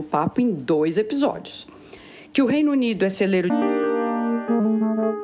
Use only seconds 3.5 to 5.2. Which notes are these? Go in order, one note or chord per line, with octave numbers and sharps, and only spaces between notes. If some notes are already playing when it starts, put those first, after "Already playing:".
Already playing: A#3 D4 D#4
G4
G4
A#3 G#4
G#3
A3
A3
A3
G#4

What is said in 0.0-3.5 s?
papo em dois episódios. Que o Reino Unido é celeiro